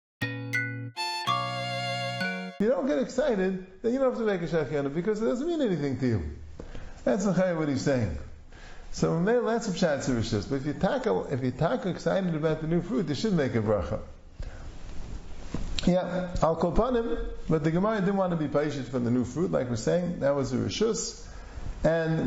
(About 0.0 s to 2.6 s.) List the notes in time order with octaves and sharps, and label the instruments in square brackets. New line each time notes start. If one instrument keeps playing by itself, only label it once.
[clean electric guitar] A#2 C#4 B4 [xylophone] A#6
[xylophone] F#6 B6 C7
[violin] F4 A5
[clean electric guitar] B1 [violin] C#5 F5 [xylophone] C#6 D6
[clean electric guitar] F#3 A#4 [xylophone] F#6